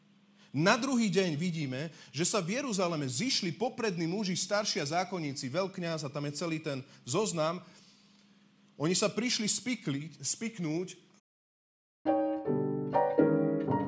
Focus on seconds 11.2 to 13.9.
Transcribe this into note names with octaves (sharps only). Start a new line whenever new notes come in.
D#4 C#5 G5
B2 D3 G3 A4
B4 C#5 D5 F#5 G5 A#5
D#3 E3 G#3 C#4 E4 A#4
G1 C#3 A#5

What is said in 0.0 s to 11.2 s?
Na druhý deň vidíme, že sa v Jeruzaleme zišli poprední muži, staršia zákonníci, veľkňaz a tam je celý ten zoznam. Oni sa prišli spikli, spiknúť,